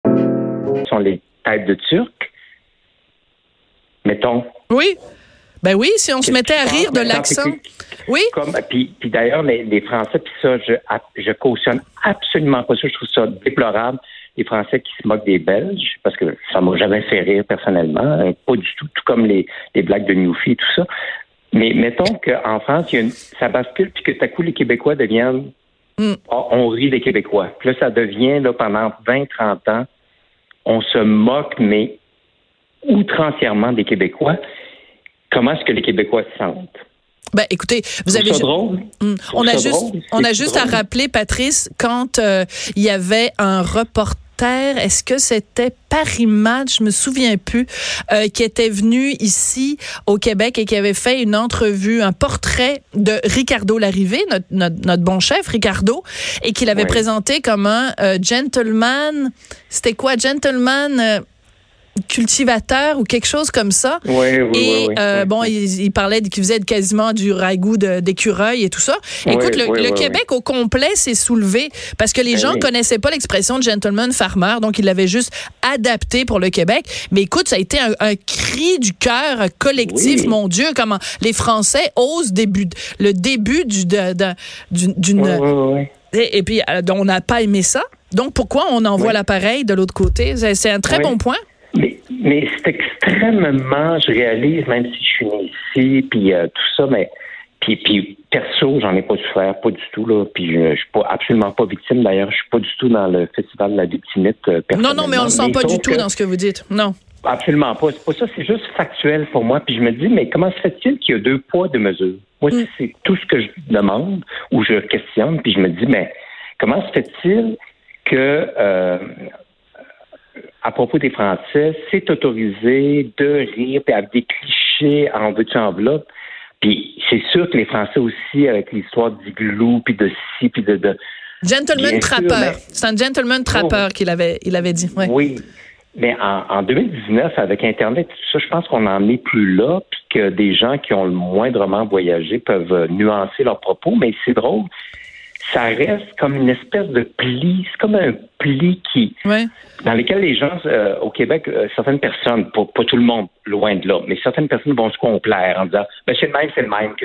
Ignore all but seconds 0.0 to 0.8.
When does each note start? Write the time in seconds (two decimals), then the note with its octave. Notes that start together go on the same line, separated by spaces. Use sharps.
0.05 C3 F#3 A3 C4 E4
0.63 C#3 G#3 C4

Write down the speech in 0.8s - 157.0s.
sont les têtes de Turcs? Mettons. Oui. Ben oui, si on se mettait à rire de l'accent. Oui. Comme, puis, puis d'ailleurs, les, les, Français, puis ça, je, je cautionne absolument pas ça. Je trouve ça déplorable. Les Français qui se moquent des Belges, parce que ça m'a jamais fait rire personnellement, hein, pas du tout, tout comme les, les blagues de Newfie et tout ça. Mais mettons qu'en France, il y a une, ça bascule, puis que tout à coup, les Québécois deviennent. Hmm. Oh, on rit des Québécois. Puis là, ça devient, là, pendant 20, 30 ans, on se moque, mais outrancièrement des Québécois. Comment est-ce que les Québécois se sentent? Ben, écoutez, vous avez. Drôle? Hmm. On a juste, on a juste à rappeler, Patrice, quand euh, il y avait un reporter est-ce que c'était Paris Match, je me souviens plus, euh, qui était venu ici au Québec et qui avait fait une entrevue, un portrait de Ricardo Larrivé, notre, notre, bon chef Ricardo, et qu'il avait présenté comme un euh, gentleman. C'était quoi, gentleman? Cultivateur ou quelque chose comme ça. Oui, oui, et euh, bon, il, parlait qu'il faisait quasiment du ragoût d'écureuil et tout ça. Écoute, le, Québec au complet s'est soulevé parce que les ben gens connaissaient pas l'expression de gentleman farmer, donc ils l'avaient juste adapté pour le Québec. Mais écoute, ça a été un, cri du cœur collectif, mon Dieu, comment les Français osent début, le début du d'une et, et, puis euh, on n'a pas aimé ça. Donc pourquoi on envoie l'appareil de l'autre côté? C'est un très bon point. Mais, mais c'est extrêmement, je réalise, même si je suis né ici, puis euh, tout ça, mais puis, puis perso, j'en ai pas souffert, pas du tout là. Puis je, je suis pas absolument pas victime. D'ailleurs, je suis pas du tout dans le festival de la victimite. Euh, non, non, mais on le sent pas du tout dans ce que vous dites. Non. Absolument pas. C'est pas ça. C'est juste factuel pour moi. Puis je me dis, mais comment se fait-il qu'il y a deux poids, deux mesures? Moi, mm. c'est tout ce que je demande ou je questionne. Puis je me dis, mais comment se fait-il que euh, à propos des Français, c'est autorisé de rire, puis avec des clichés en veux-tu enveloppe. Puis c'est sûr que les Français aussi, avec l'histoire glou, puis de ci, puis de... de gentleman trappeur. C'est un gentleman trappeur qu'il avait, il avait dit. Oui. Mais en, en, 2019, avec Internet, tout ça, je pense qu'on n'en est plus là, puis que des gens qui ont le moindrement voyagé peuvent nuancer leurs propos. Mais c'est drôle ça reste comme une espèce de pli, c'est comme un pli qui, dans lequel les gens euh, au Québec, euh, certaines personnes, pas, tout le monde, loin de là, mais certaines personnes vont se complaire en disant, ben c'est le même, c'est le même, que